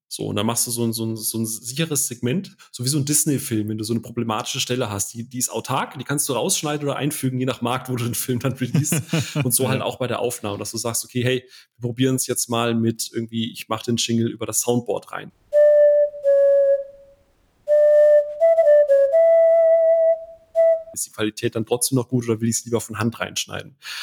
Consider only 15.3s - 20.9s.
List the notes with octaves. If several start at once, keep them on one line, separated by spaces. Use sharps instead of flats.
D5
C#5
D5
E5
E5
D5
C#5
E5
E5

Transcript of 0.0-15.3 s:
So, und dann machst du so ein, so ein, so ein sicheres Segment, so wie so ein Disney-Film, wenn du so eine problematische Stelle hast. Die, die ist autark, die kannst du rausschneiden oder einfügen, je nach Markt, wo du den Film dann release. und so halt auch bei der Aufnahme, dass du sagst, okay, hey, wir probieren es jetzt mal mit irgendwie, ich mache den Jingle über das Soundboard rein.